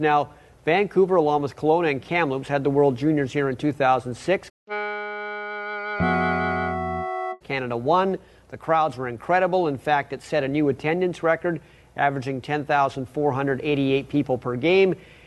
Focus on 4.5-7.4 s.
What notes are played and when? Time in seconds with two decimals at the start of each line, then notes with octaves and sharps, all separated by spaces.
4.70 G#3
5.99 F2 F3 B3 F#4 E5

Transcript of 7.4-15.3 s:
Canada won. The crowds were incredible. In fact, it set a new attendance record, averaging 10,488 people per game.